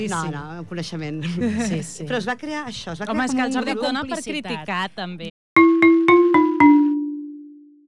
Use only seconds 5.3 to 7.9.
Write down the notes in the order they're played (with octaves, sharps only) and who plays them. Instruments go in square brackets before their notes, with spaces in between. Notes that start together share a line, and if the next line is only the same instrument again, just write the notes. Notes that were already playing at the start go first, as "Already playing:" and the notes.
[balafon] E4
E4
F4
D#4
D4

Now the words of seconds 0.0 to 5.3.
Sí, no, sí. no, un coneixement. Sí, sí. Però es va crear això, es va Home, crear és que el un Jordi dona per criticar, també.